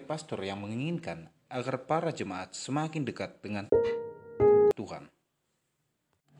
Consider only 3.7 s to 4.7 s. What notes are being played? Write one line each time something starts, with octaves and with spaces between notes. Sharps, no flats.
A#4
G#4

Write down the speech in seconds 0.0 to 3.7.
pastor yang menginginkan agar para jemaat semakin dekat dengan